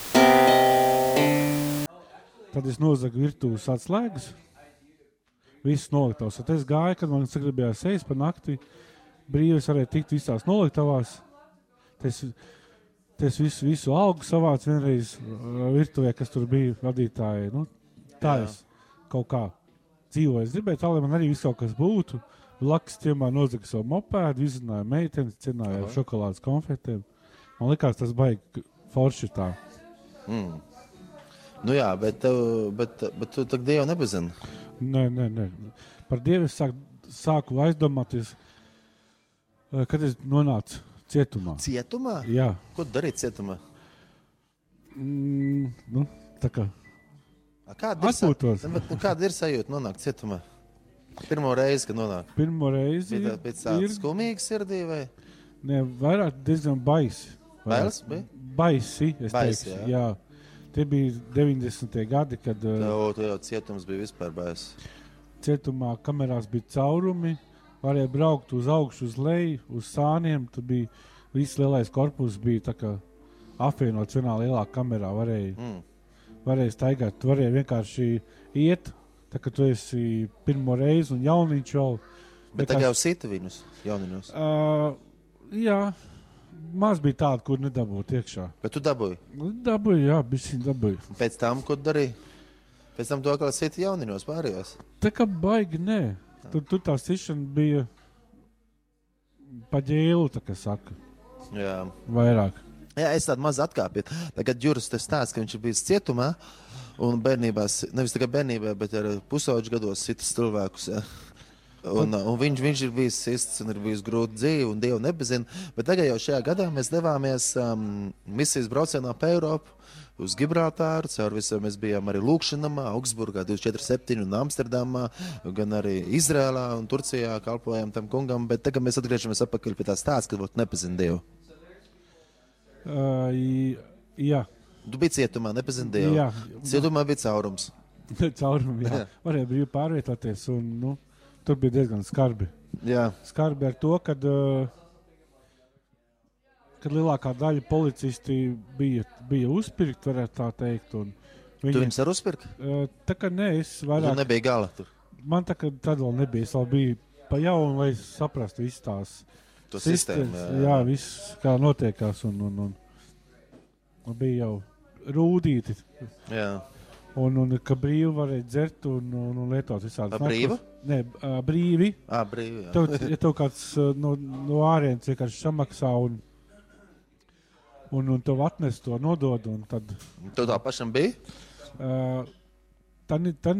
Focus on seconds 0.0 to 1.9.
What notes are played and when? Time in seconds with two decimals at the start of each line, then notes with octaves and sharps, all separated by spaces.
0.15 C3 B3 C4 A#4
0.47 D#5
1.16 D3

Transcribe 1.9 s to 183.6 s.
Tad es nozagu virtuves atslēgas, visas noliktavas. Tad es gāju, kad man sagribējās sejas pa nakti, brīvi es varēju tikt visās noliktavās. Tas, tas visu, visu augu savācu vienreiz uh, virtuvē, kas tur bija vadītāji. Nu, tā es kaut kā dzīvoju. Es gribēju, tā, lai man arī viss kaut kas būtu. Blakus ciemā nozaga savu mopēdu, izrunāja meitenes, cenāja ar šokolādes konfetēm. Man liekas, tas baigi forši tā. Mm. Nu jā, bet, tev- bet, bet tu tā dievu nepazini. Nē, nē, nē. Par Dievu es sāk, sāku aizdomāties, eh, kad es nonācu cietumā. Cietumā? Jā, Ko tu darīji cietumā? mm, nu, tā kā A, Kāda ir, sa- Atpūtos. Nu, bet, nu, kāda ir sajūta nonākt cietumā? Pirmo reizi, kad nonāk. pirmo reizi Bija tā, pēc tādas skumīgas sirdī vai ne, vairāk diezgan baisi. bailes? bija? Baisi, es Baisi, teikšu, jā. jā. Tie bija 90. gadi, kad Tev, tev jau cietums bija vispār bailes. cietumā kamerās bija caurumi. Varēja braukt uz augšu, uz leju, uz sāniem. Tur bija viss lielais korpus, bija apvienots vienā lielā kamerā. Varēja, Mm. varēja staigāt, varēja vienkārši iet. Tā kā tu esi pirmo reizi un jauniņš vēl. Bet tagad jau sita viņus, jauniņus. Uh, jā, maz bija tāda, kur nedabūt iekšā. Bet tu dabūji. Nu, Dabūju, jā, bija šī dabūja. Pēc tam, ko darīji? Pēc tam to kā sita jauniņos pārējos. Tā kā baigi, nē. Tur, tur tā sišana bija paģēlu, tā kā saka, Jā. vairāk. Jā, es tādu mazu atkāpiet. Tagad Juris te stāsta, ka viņš ir bijis cietumā. Un bērnībā, nevis tikai bērnībā, bet arī pusauģis gados citus cilvēkus. Jā. Un, un viņš, viņš ir bijis sists un ir bijis grūti dzīve, un Dievu nepazina. Bet tagad jau šajā gadā mēs devāmies um, misijas braucienā pa Eiropu, uz Gibraltāru. Caur visam mēs bijām arī Lūkšanamā, Augsburgā, 247 un Amsterdamā, gan arī Izrēlā un Turcijā kalpojām tam kungam. Bet tagad mēs atgriežamies atpakaļ pie tā stāsta, ka vot nepazina Dievu. Uh, jā, Tu biji cietumā, nepazini Dievu. Jā. Cietumā bija caurums. caurumā. Jā. Varēja brīvi pārvietoties, un nu, tur bija diezgan skarbi. Jā, Skarbi ar to, ka uh, kad lielākā daļa policisti bija, bija uzpirkti, varētu tā teikt. Viņi, viņus arī uzpirki. uh, tā kā nē, es Tur vairāk, nebija gala. Tur. man tā kā tad vēl nebija, es vēl biju pa jaunu, lai saprastu visas tās To sistēmu. sistēmas. Jā, viss kā notiekās, un, un, un, un bija jau rūdīti. jā. Un, un ka brīvi varēja dzert un, un, un lietot visādi. A, brīva? Nē, brīvi. Ā, brīvi, jā. Tev, ja tev kāds ā, no, no ārienes vienkārši samaksā un, un, un tev atnes to nodod, un tad. Tu tā pašam biji? Uh, Tā